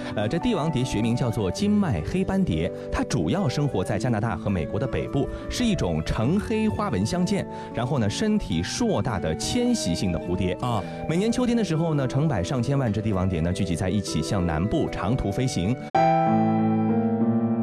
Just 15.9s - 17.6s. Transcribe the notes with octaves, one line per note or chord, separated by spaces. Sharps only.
E3 E5 G5
A2
A2
A#3
A#2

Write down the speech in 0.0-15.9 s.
呃，这帝王蝶学名叫做金脉黑斑蝶，它主要生活在加拿大和美国的北部，是一种橙黑花纹相间，然后呢，身体硕大的迁徙性的。蝴蝶啊，每年秋天的时候呢，成百上千万只帝王蝶呢聚集在一起，向南部长途飞行，